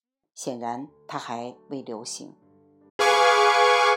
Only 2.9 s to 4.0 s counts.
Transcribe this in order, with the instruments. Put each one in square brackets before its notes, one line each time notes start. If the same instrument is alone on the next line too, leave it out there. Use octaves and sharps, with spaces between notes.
[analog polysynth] G#4 B4 F5 G#5 C#6 D6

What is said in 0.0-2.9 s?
显然它还未流行。